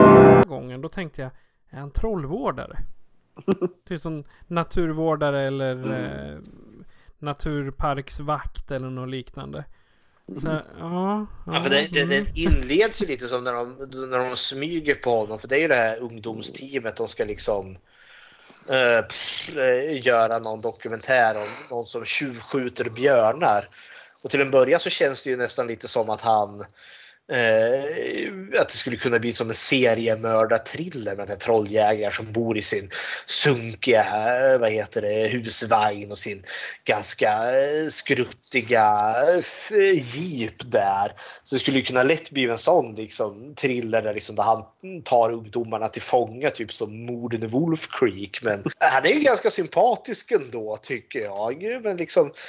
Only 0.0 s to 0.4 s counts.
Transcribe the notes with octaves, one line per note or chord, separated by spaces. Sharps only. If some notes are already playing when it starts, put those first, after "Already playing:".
Already playing: C2 C3 E3 A3 D4 C6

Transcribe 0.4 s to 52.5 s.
gången då tänkte jag, är han trollvårdare? typ som naturvårdare eller mm. eh, naturparksvakt eller något liknande. Så, ja, ja, ja, för det, det, det inleds ju lite som när de, när de smyger på honom. För det är ju det här ungdomsteamet. De ska liksom äh, göra någon dokumentär om någon som tjuvskjuter björnar. Och till en början så känns det ju nästan lite som att han Eh, att det skulle kunna bli som en seriemördarthriller med en trolljägare som bor i sin sunkiga eh, vad heter det, husvagn och sin ganska eh, skruttiga eh, jeep där. Så det skulle kunna lätt bli en sån liksom, thriller där, liksom, där han tar ungdomarna till fånga, typ som morden i Wolf Creek. Men han är ju ganska sympatisk ändå tycker jag. Men liksom